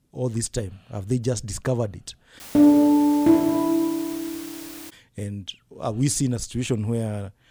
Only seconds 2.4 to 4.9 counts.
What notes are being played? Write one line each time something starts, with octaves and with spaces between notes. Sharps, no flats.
D4
E4